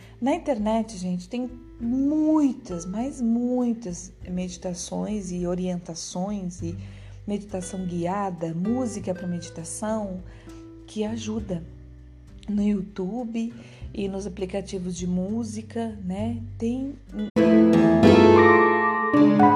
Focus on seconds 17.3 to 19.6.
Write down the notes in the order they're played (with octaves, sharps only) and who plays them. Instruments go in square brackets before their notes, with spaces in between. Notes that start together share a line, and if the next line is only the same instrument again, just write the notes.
[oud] F2 E4 B4 [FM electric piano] A3
[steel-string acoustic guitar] E2
[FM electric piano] G2 [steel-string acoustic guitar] A3 G#4 A4 [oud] D#4 F4 B4
[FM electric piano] C6 D6 A#6
[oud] C#3 G#3 [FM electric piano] D4
[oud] G#2 [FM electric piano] F#5 B5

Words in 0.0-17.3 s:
Na internet, gente, tem muitas, mas muitas meditações e orientações e meditação guiada, música para meditação que ajuda no YouTube e nos aplicativos de música, né? Tem